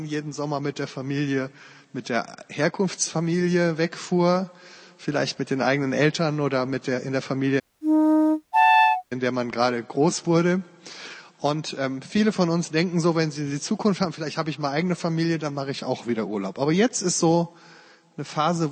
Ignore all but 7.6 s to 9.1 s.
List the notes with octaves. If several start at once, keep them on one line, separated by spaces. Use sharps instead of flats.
D#4
F#5 A5